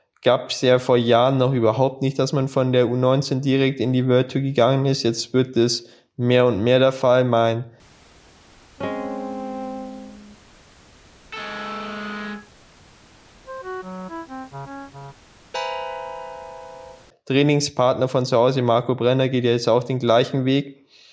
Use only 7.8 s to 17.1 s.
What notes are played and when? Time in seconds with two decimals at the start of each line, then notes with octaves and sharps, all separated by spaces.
8.80 G#3 C4 C#4
11.34 G#3 A4
13.47 C5
13.63 F#4
13.83 F#3
14.10 E4
14.28 C4
14.51 C#3
14.66 C#4
14.90 C#3
15.54 B4 C5 E5 G#5 A#5 B5